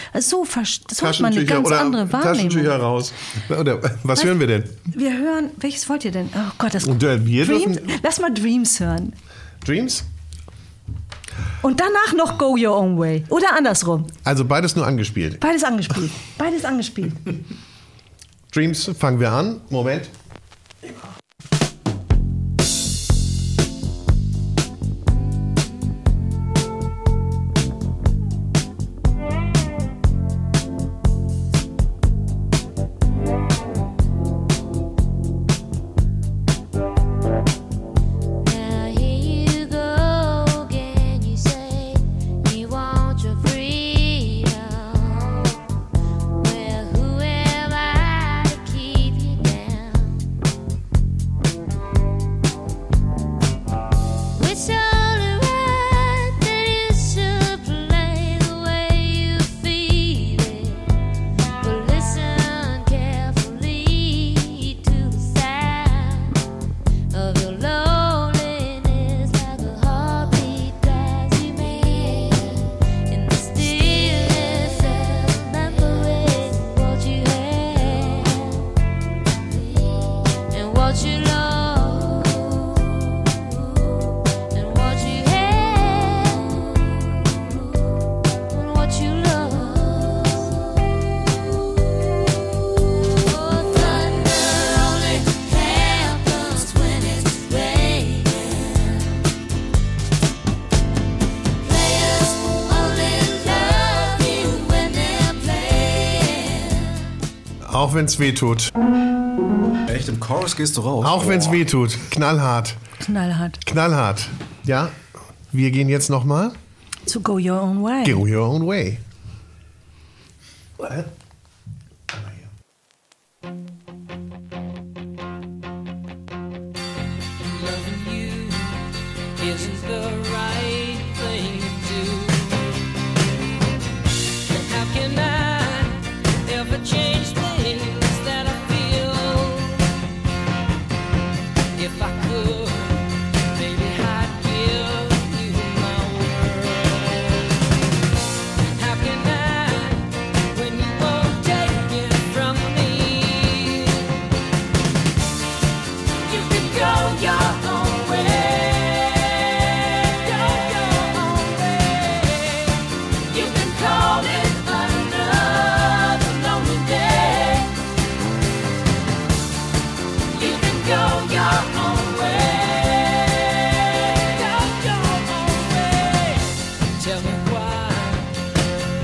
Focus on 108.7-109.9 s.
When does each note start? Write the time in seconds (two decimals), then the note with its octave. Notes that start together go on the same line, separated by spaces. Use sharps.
108.75 A#3
108.81 B3
109.38 F#3
109.49 G#3
109.62 A#3